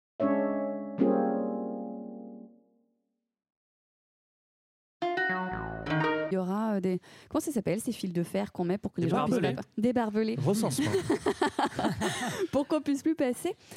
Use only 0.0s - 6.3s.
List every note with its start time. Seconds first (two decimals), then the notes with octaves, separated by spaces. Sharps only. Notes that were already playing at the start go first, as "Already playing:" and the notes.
0.20 G#3 C#4 D4 C#5 E5
0.98 G3 A#3 C4 C#4 F4 G#4
5.02 F4
5.17 F#4
5.29 F#3
5.52 A1
5.86 D3 D#3
6.00 D#4 A#4 A#5